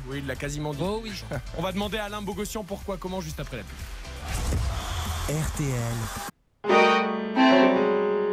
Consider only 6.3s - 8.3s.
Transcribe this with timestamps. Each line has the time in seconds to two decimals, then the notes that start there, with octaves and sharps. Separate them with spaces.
6.64 G#3
6.69 G3 A3 F#4 A#4 D#5 G5
7.35 A3 C4 E4
7.51 F#3
7.63 G3
7.76 G#3